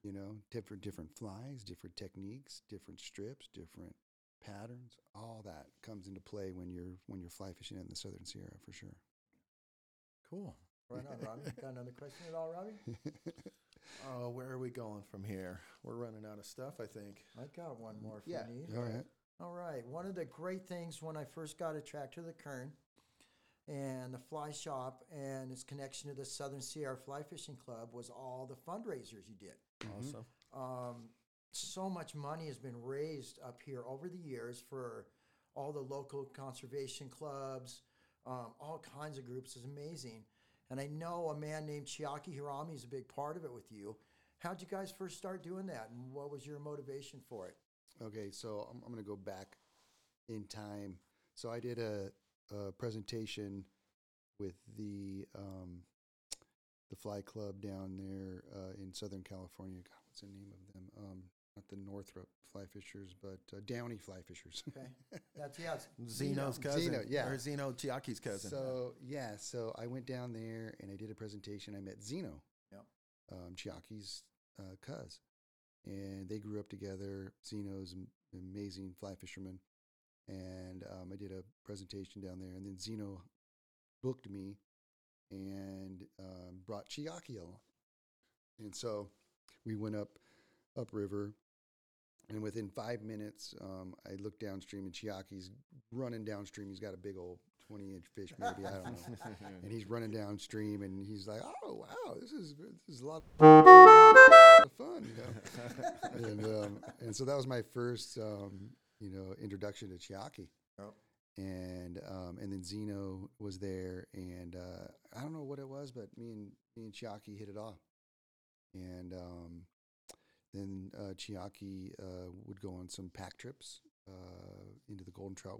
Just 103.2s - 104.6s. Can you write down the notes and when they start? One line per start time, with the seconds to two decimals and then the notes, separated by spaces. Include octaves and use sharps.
103.41 D#3
103.66 F#4
103.85 A4
104.15 C5
104.31 E5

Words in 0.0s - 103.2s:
you know different different flies different techniques different strips different patterns all that comes into play when you're when you're fly fishing in the southern sierra for sure Cool. Right on, Robbie. Got another question at all, Robbie? Oh, uh, where are we going from here? We're running out of stuff, I think. I got one more if Yeah. you need. all right All right. One of the great things when I first got attracted to the Kern and the fly shop and its connection to the Southern Sierra Fly Fishing Club was all the fundraisers you did. Awesome. Um, so much money has been raised up here over the years for all the local conservation clubs, um, all kinds of groups. It's amazing. And I know a man named Chiaki Hirami is a big part of it with you. How'd you guys first start doing that, and what was your motivation for it? Okay, so I'm, I'm going to go back in time. So I did a, a presentation with the um, the Fly Club down there uh, in Southern California. God, what's the name of them? Um, not the Northrop Fly Fishers, but uh, Downey Fly Fishers. Okay, that's yeah. it's Zeno's cousin. Zeno, yeah. Or Zeno Chiaki's cousin. So yeah, so I went down there and I did a presentation. I met Zeno, Yep. um, Chiaki's uh, cuz, and they grew up together. Zeno's an amazing fly fisherman, and um, I did a presentation down there. And then Zeno booked me and um, brought Chiaki along, and so we went up upriver And within five minutes, um, I look downstream and Chiaki's running downstream. He's got a big old 20 inch fish, maybe, I don't know. and he's running downstream and he's like, oh, wow, this is, this is a lot